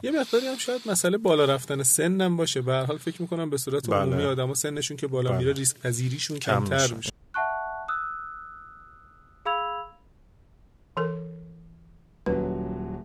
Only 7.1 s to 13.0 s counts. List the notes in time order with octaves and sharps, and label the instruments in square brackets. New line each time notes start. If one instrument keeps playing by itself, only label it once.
[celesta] E5 F#5 A5 C#6 F#6
D#6 E6 F#6
G#4 F5 B5 E6 G#6 F7
[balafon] E3 A4 A#4
[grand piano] D#1 F#3 C#4 [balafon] B4